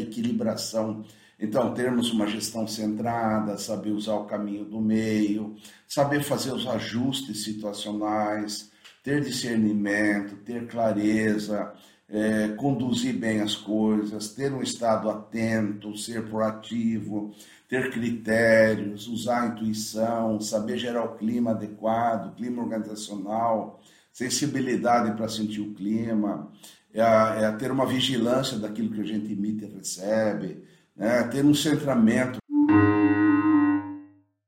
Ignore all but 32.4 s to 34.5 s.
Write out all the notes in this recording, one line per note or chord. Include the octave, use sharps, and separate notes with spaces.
D4
D#4
G#2
D4
D#4
D4
D#4
D4
D#4
D4